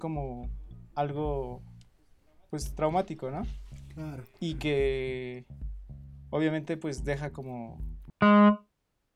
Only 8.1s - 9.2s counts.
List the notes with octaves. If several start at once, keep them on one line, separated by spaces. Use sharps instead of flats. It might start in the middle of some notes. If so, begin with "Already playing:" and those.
G#3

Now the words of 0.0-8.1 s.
como algo pues traumático, ¿no? Claro. y que obviamente pues deja como